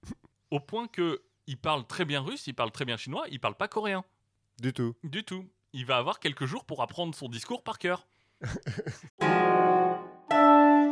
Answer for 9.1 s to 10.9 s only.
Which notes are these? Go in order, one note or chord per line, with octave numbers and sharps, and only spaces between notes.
C2 G#2 D#3 F3 G#3 F#4
D4 E5 A5